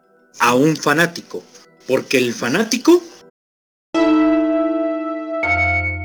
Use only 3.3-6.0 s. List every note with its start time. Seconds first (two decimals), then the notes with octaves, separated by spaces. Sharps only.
3.94 A3 D#4 E4 A4 E5 B5
5.43 F2 F3 F4 C#7